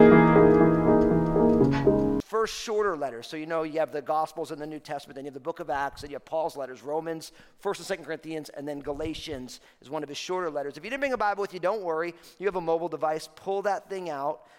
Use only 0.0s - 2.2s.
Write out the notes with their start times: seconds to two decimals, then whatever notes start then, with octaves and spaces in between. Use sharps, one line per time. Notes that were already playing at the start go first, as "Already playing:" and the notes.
Already playing: E3 A#3 D#4 G#4
0.11 E3
0.36 A#3 D#4 G#4
0.60 E3
0.85 A#3 D#4 G#4
1.11 E3
1.36 A#3 D#4 G#4
1.61 C#3
1.85 G#3 D#4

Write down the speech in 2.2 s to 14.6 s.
first shorter letter. So you know you have the Gospels and the New Testament, then you have the book of Acts, and you have Paul's letters, Romans, 1st and 2nd Corinthians, and then Galatians is one of his shorter letters. If you didn't bring a Bible with you, don't worry. You have a mobile device. Pull that thing out.